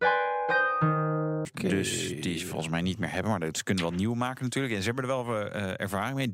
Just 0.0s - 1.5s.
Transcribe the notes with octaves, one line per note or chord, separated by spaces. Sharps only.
B4 D5 G5 G#5 C6
C5 G5 D#6 G6 A#6
D#3